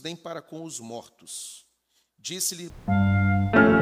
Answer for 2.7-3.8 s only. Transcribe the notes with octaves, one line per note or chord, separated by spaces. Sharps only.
G2 F5
D#2 F3 A3 C#4 F6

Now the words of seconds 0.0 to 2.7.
nem para com os mortos. Disse-lhe